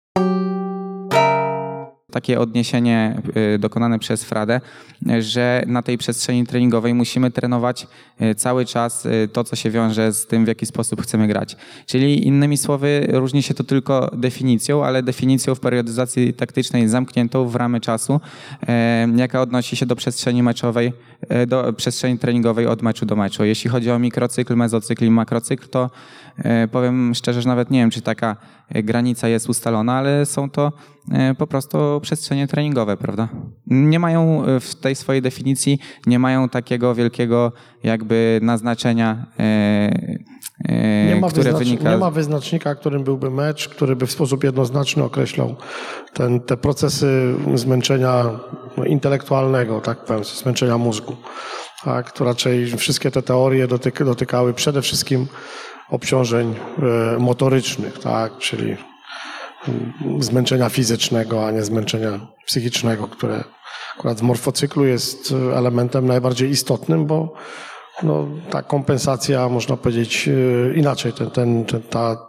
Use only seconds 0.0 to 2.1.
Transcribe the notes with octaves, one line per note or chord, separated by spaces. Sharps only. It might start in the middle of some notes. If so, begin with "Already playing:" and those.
F#3 G4
C#3 A#4 E5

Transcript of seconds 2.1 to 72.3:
takie odniesienie dokonane przez Fradę, że na tej przestrzeni treningowej musimy trenować cały czas to, co się wiąże z tym, w jaki sposób chcemy grać. Czyli innymi słowy, różni się to tylko definicją, ale definicją w periodyzacji taktycznej zamkniętą w ramy czasu, e, jaka odnosi się do przestrzeni meczowej, e, do przestrzeni treningowej od meczu do meczu. Jeśli chodzi o mikrocykl, mezocykl i makrocykl, to e, powiem szczerze, że nawet nie wiem, czy taka granica jest ustalona, ale są to po prostu przestrzenie treningowe, prawda? Nie mają w tej swojej definicji, nie mają takiego wielkiego jakby naznaczenia E, nie ma, które wynika... nie ma wyznacznika, którym byłby mecz, który by w sposób jednoznaczny określał ten, te procesy zmęczenia no, intelektualnego, tak powiem, zmęczenia mózgu. Tak, to raczej wszystkie te teorie dotyk, dotykały przede wszystkim obciążeń e, motorycznych, tak, czyli zmęczenia fizycznego, a nie zmęczenia psychicznego, które akurat w morfocyklu jest elementem najbardziej istotnym, bo no, ta kompensacja, można powiedzieć e, inaczej, ten, ten, ten, ta,